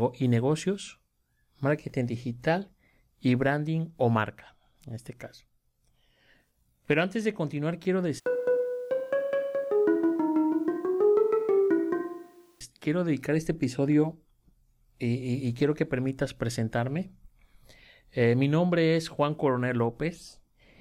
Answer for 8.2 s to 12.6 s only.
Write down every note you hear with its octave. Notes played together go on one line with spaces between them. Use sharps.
B4
B4
C5
C#5
C#5
C#5
G#4
E4
E4
D#4
D#4
E4
F4
F#4
G#4
A4
A4
G4
E4
F4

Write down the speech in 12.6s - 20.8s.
quiero dedicar este episodio y, quiero que permitas presentarme. Eh, mi nombre es Juan Coronel López